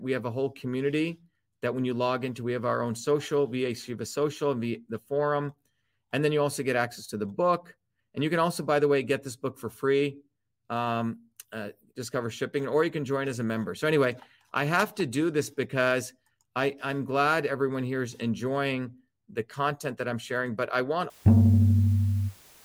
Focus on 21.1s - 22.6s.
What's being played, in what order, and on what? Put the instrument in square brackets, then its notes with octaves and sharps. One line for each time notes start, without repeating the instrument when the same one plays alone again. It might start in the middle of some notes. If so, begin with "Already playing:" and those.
[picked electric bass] G2 A3 A#3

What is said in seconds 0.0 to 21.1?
We have a whole community that when you log into, we have our own social, VA Shiva Social, and the forum. And then you also get access to the book. And you can also, by the way, get this book for free. Um, uh, discover shipping, or you can join as a member. So anyway, I have to do this because I, I'm glad everyone here is enjoying the content that I'm sharing, but I want